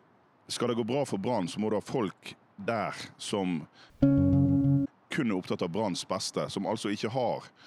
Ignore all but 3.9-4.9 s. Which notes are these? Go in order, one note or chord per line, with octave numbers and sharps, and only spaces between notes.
C#3 C#4
F#2
C#3
C#3
C#3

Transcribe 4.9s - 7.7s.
kun er opptatt av Branns beste, som altså ikke har